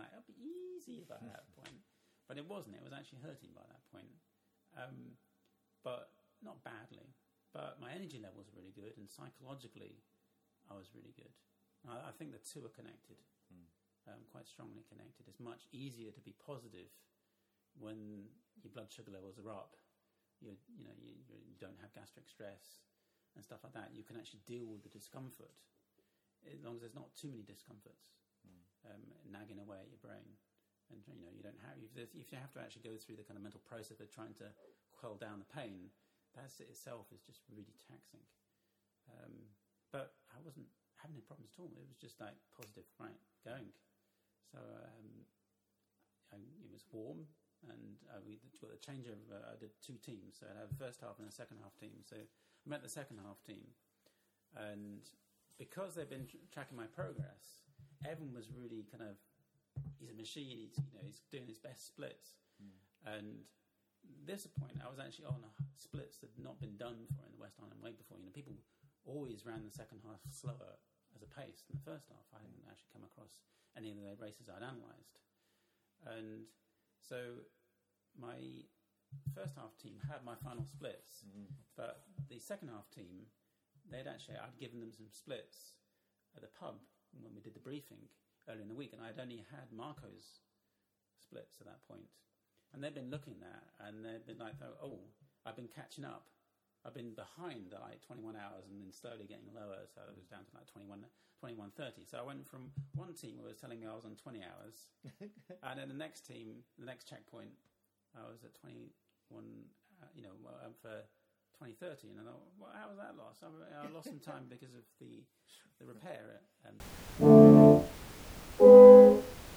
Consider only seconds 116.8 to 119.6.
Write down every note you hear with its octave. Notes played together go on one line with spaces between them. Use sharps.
F2 D3 A3
G#3 C4 G#4 B4